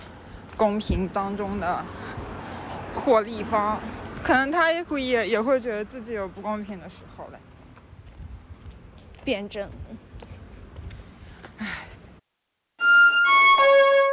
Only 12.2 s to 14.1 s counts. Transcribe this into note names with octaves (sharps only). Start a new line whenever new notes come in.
F6
C#6
C#5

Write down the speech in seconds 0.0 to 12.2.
公平当中的获利方，可能他也会也也会觉得自己有不公平的时候嘞。辩证。唉